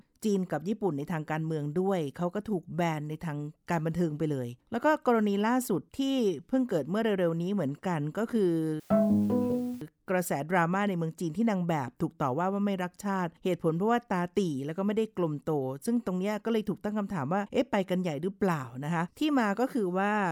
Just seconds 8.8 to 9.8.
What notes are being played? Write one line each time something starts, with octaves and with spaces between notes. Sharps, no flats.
G#3 E5
G#2
B3 B4
B3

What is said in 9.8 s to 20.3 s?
กระแสดราม่าในเมืองจีนที่นางแบบถูกต่อว่าว่าไม่รักชาติ เหตุผลเพราะว่าตาตีแล้วก็ไม่ได้กลมโตซึ่งตรงนี้ก็เลยถูกตั้งคำถามว่าเอ๊ะไปกันใหญ่หรือเปล่านะคะ ที่มาก็คือว่า